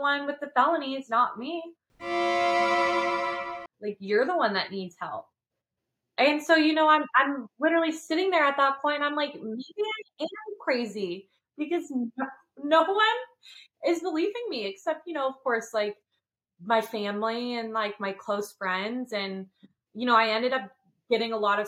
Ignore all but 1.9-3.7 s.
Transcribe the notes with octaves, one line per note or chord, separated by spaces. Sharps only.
F4 C#5 B5 C6 D6 E6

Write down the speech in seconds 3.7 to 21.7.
Like you're the one that needs help. And so, you know, I'm I'm literally sitting there at that point. I'm like, maybe I am crazy because no, no one is believing me except, you know, of course, like my family and like my close friends. And, you know, I ended up getting a lot of